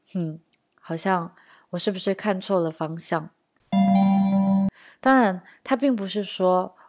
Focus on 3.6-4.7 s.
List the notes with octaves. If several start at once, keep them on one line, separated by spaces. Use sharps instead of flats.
G3 F5
G3
G5
G3
G3
G3
G3